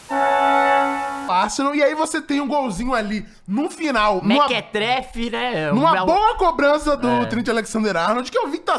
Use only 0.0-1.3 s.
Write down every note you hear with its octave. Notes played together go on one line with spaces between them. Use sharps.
C#4 B4 E5 F#5 A5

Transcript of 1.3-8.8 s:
Arsenal. E aí você tem um golzinho ali no final. numa- Mequetrefe, né? numa O- boa cobrança do É. Trent Alexander-Arnold, que eu vi que tá